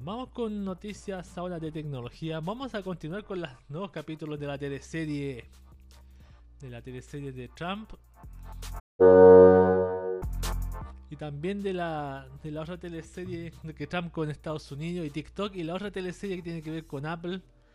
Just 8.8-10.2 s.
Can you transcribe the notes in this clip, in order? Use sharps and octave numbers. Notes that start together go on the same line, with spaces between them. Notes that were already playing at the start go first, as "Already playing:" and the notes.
F#2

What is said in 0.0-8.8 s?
Vamos con noticias ahora de tecnología. Vamos a continuar con los nuevos capítulos de la teleserie de la teleserie de Trump